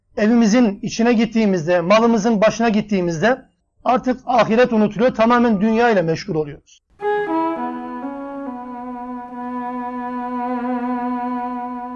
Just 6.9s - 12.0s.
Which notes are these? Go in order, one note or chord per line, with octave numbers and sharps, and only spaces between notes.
G#4
E4
B3
C#4
B3
B3